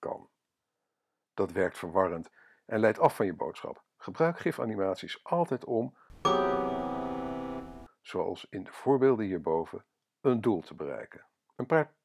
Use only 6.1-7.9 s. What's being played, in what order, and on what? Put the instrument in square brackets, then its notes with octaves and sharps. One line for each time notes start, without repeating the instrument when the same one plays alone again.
[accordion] C3 E3 [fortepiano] F#3 [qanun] B3 G4 [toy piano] G#4 D6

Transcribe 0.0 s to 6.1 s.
kan. Dat werkt verwarrend en leidt af van je boodschap. Gebruik gifanimaties altijd om,